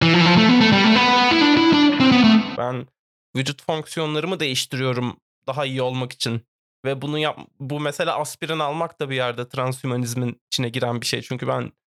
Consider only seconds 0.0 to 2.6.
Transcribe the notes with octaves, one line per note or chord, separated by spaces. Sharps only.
E3
F3
E3
F3
A3
B3
A3
G3
A3
B3
E4
D4
E4
D4
C4
B3
A3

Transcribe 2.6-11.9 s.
Ben vücut fonksiyonlarımı değiştiriyorum daha iyi olmak için. Ve bunu yap bu mesela aspirin almak da bir yerde transhümanizmin içine giren bir şey. Çünkü ben